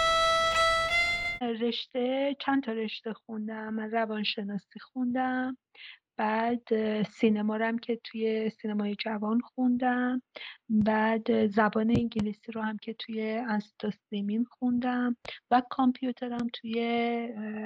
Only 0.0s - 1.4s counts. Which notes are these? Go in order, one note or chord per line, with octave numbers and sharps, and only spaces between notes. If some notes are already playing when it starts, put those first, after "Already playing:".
Already playing: E5
E5
F5